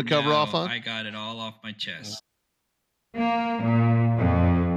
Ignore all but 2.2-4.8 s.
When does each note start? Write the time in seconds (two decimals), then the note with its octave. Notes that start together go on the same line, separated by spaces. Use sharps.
3.16 A#3
3.63 A#2
4.17 F2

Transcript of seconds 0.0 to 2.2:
to cover No, off on I got it all off my chest.